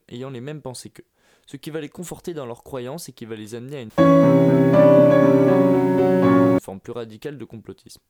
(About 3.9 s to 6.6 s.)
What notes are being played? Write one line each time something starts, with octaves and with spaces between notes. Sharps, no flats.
E3 C#4 C#5
C3
C3
G3 D4 D5
C3
C#4 C#5
C3
F#3 C#4 C#5
F#3
F#3
A#2 C#4 C#5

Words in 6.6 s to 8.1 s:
forme plus radicale de complotisme.